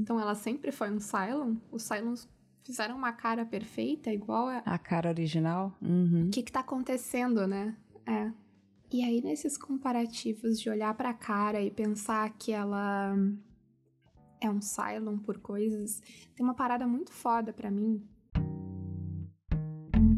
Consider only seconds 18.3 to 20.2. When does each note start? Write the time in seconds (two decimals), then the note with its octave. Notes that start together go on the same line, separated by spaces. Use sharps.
18.35 F#2 D#3
19.52 D#3
19.94 E1 A3